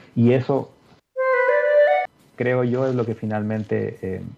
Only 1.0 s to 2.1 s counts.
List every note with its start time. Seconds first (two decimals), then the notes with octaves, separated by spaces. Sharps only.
1.17 C5
1.33 B4
1.49 D5
1.65 D5
1.87 F#5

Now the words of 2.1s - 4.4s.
creo yo, es lo que finalmente eh,